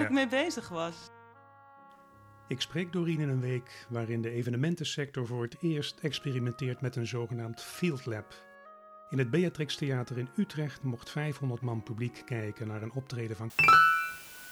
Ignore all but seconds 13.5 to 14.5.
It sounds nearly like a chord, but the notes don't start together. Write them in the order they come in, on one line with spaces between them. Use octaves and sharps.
E7 D7 E6 F#6